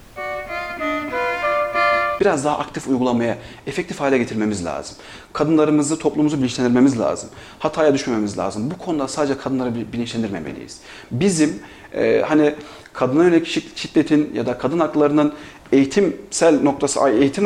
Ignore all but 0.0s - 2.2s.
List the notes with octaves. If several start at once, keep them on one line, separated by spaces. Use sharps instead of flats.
F#4 D5
F4 D#5
D4 D#5
F4 B4
D5
F4 D5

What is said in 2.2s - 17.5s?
biraz daha aktif uygulamaya, efektif hale getirmemiz lazım. Kadınlarımızı, toplumumuzu bilinçlendirmemiz lazım. Hataya düşmememiz lazım. Bu konuda sadece kadınları bilinçlendirmemeliyiz. Bizim e, hani kadına yönelik şiddetin ya da kadın haklarının eğitimsel noktası, eğitim